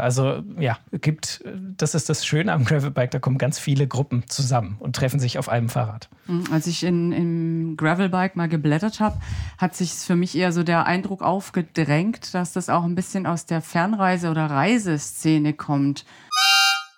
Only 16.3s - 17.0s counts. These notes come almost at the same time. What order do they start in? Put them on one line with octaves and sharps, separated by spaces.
D#6 G5 F6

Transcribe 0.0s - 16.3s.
Also ja, gibt, das ist das Schöne am Gravelbike, da kommen ganz viele Gruppen zusammen und treffen sich auf einem Fahrrad. Mhm, als ich in, im Gravelbike mal geblättert habe, hat sich für mich eher so der Eindruck aufgedrängt, dass das auch ein bisschen aus der Fernreise- oder Reiseszene kommt,